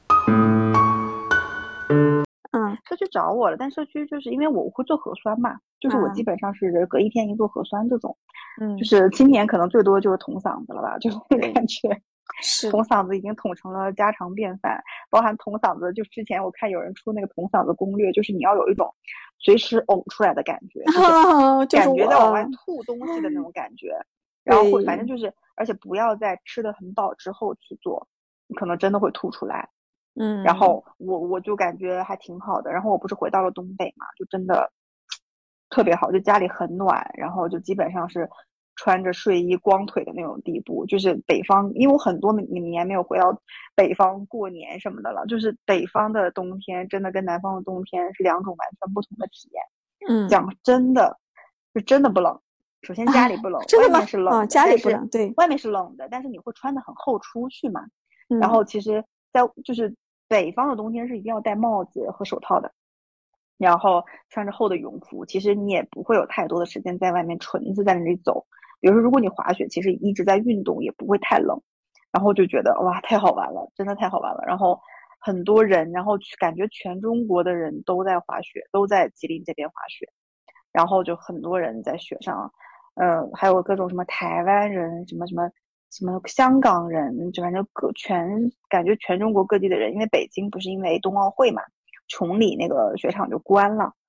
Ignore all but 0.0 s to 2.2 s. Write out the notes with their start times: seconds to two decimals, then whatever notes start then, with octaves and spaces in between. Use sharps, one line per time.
0.10 D#6
0.27 A2
0.74 C#6
1.31 F#6
1.90 D3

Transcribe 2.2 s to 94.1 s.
嗯，社区找我了，但社区就是因为我会做核酸嘛，就是我基本上是隔一天一做核酸这种。嗯，就是今年可能最多就是捅嗓子了吧，就是感觉。是捅嗓子已经捅成了家常便饭，包含捅嗓子，就之前我看有人出那个捅嗓子攻略，就是你要有一种随时呕出来的感觉，就是感觉在往外吐东西的那种感觉，然后会反正就是，而且不要在吃的很饱之后去做，你可能真的会吐出来。嗯，然后我我就感觉还挺好的，然后我不是回到了东北嘛，就真的特别好，就家里很暖，然后就基本上是。穿着睡衣光腿的那种地步，就是北方，因为我很多年没有回到北方过年什么的了。就是北方的冬天真的跟南方的冬天是两种完全不同的体验。嗯，讲真的，是真的不冷。首先家里不冷，外面是冷，家里不冷，对，外面是冷的，但是你会穿的很厚出去嘛。然后其实，在就是北方的冬天是一定要戴帽子和手套的，然后穿着厚的羽绒服，其实你也不会有太多的时间在外面纯子在那里走。比如说，如果你滑雪，其实一直在运动也不会太冷，然后就觉得哇，太好玩了，真的太好玩了。然后很多人，然后感觉全中国的人都在滑雪，都在吉林这边滑雪，然后就很多人在雪上，嗯，还有各种什么台湾人，什么什么什么香港人，就反正各全感觉全中国各地的人，因为北京不是因为冬奥会嘛，崇礼那个雪场就关了，